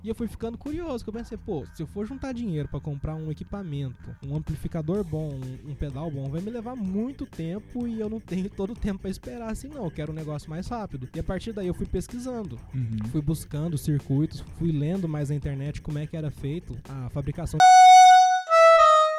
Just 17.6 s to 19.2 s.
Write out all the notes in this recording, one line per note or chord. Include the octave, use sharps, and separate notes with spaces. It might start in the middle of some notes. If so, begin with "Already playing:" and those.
Already playing: F#5
E5
D#5